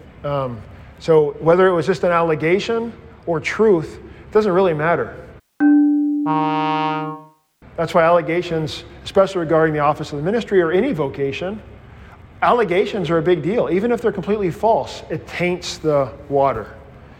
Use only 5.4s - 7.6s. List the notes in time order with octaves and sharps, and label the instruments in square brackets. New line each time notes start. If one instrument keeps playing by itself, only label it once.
[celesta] D4
[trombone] D#3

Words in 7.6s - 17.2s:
That's why allegations, especially regarding the office of the ministry or any vocation, allegations are a big deal. Even if they're completely false, it taints the water.